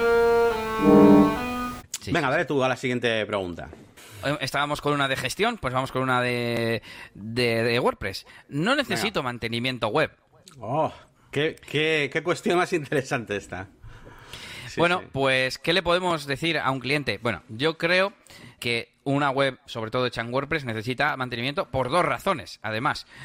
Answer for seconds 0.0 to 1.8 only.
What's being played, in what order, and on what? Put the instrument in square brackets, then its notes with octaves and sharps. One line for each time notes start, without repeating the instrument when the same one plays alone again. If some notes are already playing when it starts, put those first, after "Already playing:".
Already playing: [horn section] A#3
A3
[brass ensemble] G2 D#3 G#3
[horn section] B3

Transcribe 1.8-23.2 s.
venga, dale tú a la siguiente pregunta. Estábamos con una de gestión, pues vamos con una de, de, WordPress. No necesito mantenimiento web. Oh, qué, qué, cuestión más interesante esta. bueno, pues, ¿qué le podemos decir a un cliente? Bueno, yo creo que una web, sobre todo hecha en WordPress, necesita mantenimiento por dos razones, además,